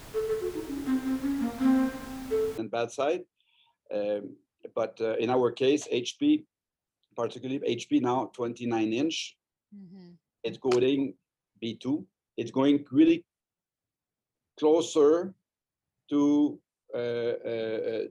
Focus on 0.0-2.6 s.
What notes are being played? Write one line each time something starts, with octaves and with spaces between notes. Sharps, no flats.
A4
A4
F#4
D#4
C#4
C4
C4
C#4
A#3
C4
A4